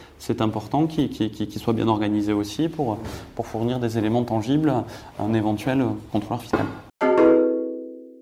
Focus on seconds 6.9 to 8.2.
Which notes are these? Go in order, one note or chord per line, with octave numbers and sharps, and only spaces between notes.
C4 F#4 G#4 D#5 A5
E4 G#4 A4 B4 D#5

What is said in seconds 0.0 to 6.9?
c'est important qu'il qu qu soit bien organisé aussi pour, pour fournir des éléments tangibles à un éventuel contrôleur fiscal.